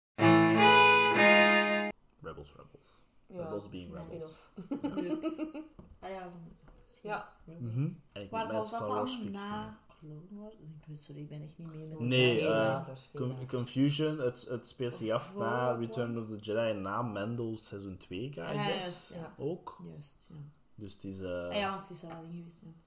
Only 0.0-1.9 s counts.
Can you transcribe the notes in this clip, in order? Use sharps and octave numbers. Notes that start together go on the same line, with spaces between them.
A2 E3 A3
G#4 B4
G#3 D#4 F4